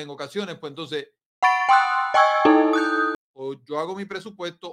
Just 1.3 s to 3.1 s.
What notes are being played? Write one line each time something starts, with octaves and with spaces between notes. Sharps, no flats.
F#5 B5 C#6 A6 D7
G5 C6 D#6 E6 F#6
D#5 G5 G#5 C#6 E6 G#6
D#4 E4 A4
D#6 F#6 G6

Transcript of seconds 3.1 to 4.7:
o yo hago mi presupuesto